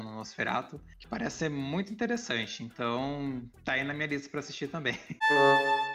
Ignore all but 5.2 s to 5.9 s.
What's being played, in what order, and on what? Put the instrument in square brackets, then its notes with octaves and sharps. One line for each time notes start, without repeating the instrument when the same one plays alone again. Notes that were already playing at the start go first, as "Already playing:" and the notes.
Already playing: [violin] A5
[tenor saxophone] D3
C#3